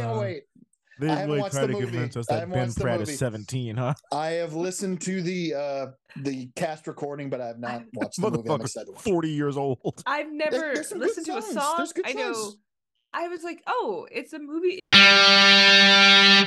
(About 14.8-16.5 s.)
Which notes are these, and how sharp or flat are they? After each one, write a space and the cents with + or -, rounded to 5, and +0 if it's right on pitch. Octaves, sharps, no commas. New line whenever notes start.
G3 +10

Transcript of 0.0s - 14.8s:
Can't wait. They I haven't really try to movie. convince us that Ben Platt is seventeen, huh? I have listened to the uh the cast recording, but I have not watched the movie. I'm excited to Motherfucker, watch. forty years old. I've never there's some good listened to a song. Good I know. songs. I was like, oh, it's a movie.